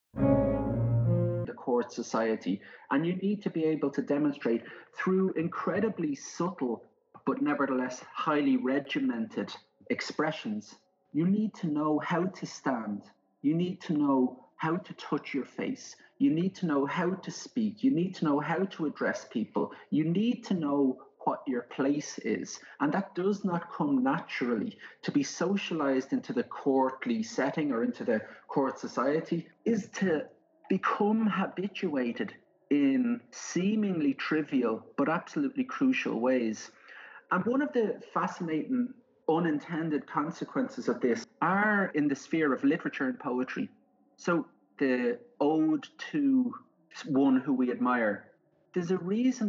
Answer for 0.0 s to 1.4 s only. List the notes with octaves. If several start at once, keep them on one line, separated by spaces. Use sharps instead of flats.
A1 C3 G#3 C#4
A#2
F3